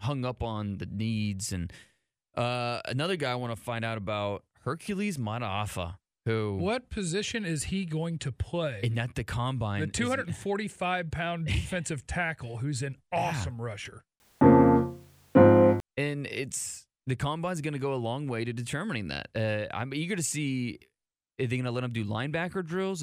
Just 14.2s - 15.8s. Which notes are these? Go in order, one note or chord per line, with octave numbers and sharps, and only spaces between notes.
F2 C#3 F3 A#3
G#2 F3 C4